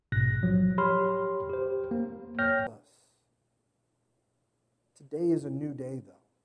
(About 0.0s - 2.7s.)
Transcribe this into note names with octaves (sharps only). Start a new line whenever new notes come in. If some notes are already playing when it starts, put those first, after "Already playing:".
A#1 G#2 B2 F#6 A#6
F3 F#3
G4 C#5 B5 C6 F6
G4 C5
A#3
C#5 G5 F6 G6 A#6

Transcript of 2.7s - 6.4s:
us. Today is a new day, though.